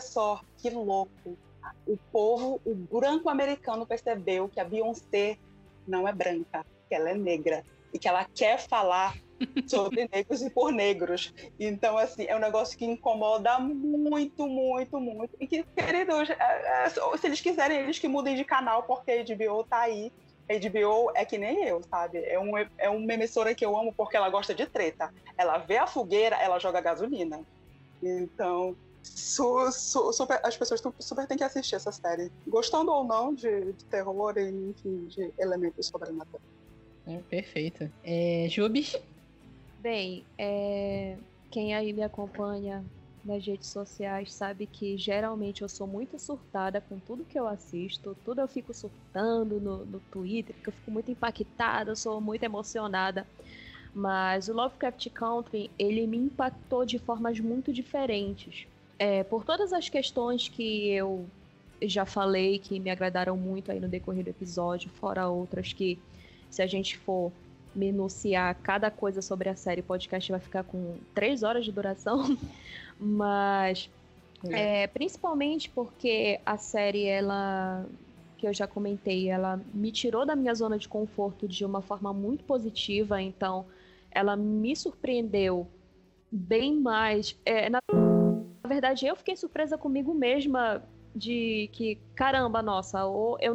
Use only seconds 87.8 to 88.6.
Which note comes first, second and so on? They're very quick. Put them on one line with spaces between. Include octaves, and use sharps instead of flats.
G#4 F3 A3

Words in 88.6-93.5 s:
verdade, eu fiquei surpresa comigo mesma de que, caramba, nossa, ou eu